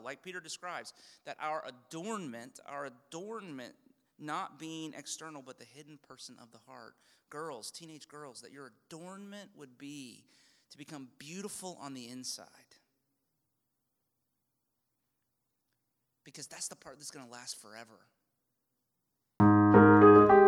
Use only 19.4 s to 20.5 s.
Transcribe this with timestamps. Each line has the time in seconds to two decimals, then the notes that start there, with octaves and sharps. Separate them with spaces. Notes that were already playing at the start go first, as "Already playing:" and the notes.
Already playing: G#2
19.74 G#2 A#4
20.02 G#4
20.16 G#3
20.29 G4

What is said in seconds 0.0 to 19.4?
Like Peter describes, that our adornment, our adornment, not being external, but the hidden person of the heart. Girls, teenage girls, that your adornment would be to become beautiful on the inside because that's the part that's going to last forever.